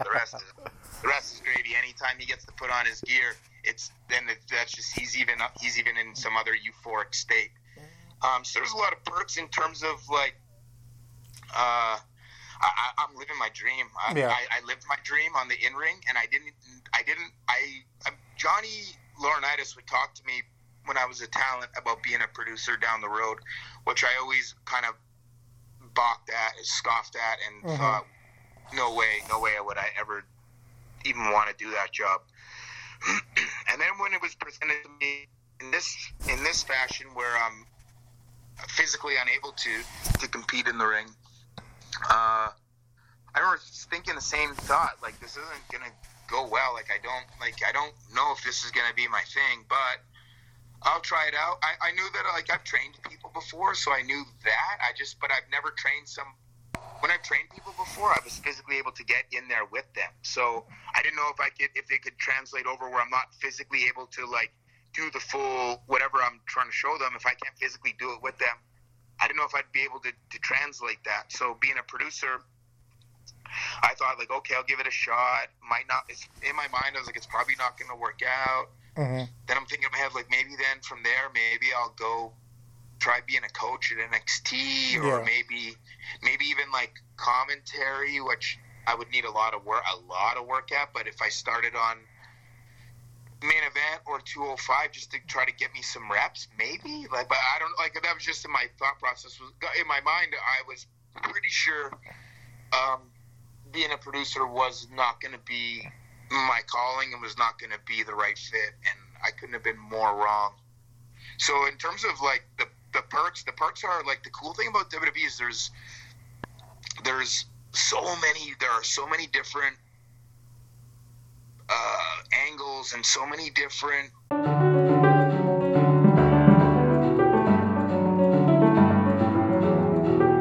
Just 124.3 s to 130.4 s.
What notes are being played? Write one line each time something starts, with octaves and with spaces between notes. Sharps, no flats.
D4
D3
F#4
C#4
D3
G4
C#4
F#3
F#3
C#4
D3
F#4
G3
D2
D4
G3
D2
B3
E4
B2
G4
A3
G2
G2
D4
F#3
F#3
C#4
D3
E4
A3
G2
G2
C#4
A2
A2
F#3
E2
E2
E4
B2
G4